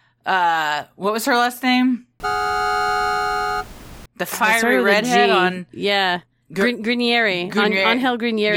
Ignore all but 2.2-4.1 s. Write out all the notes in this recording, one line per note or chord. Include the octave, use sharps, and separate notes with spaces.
G#4 F#5 F6